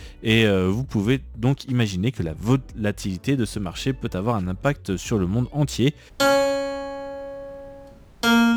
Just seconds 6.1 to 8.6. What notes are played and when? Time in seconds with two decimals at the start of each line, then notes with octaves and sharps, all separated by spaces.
6.20 C#4
8.23 A#3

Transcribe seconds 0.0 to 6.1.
Et euh, vous pouvez donc imaginer que la volatilité de ce marché peut avoir un impact sur le monde entier,